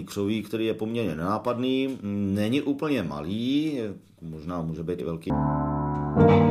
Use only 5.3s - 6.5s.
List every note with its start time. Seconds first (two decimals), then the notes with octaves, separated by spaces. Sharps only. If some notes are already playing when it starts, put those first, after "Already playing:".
Already playing: D2 D3 C4
6.16 G2 D#3 A#3